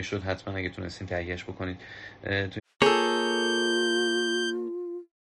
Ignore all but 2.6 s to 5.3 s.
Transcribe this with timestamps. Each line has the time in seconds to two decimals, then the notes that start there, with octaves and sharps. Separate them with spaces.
2.82 A#3 F4 G#4 A4 C#5 G6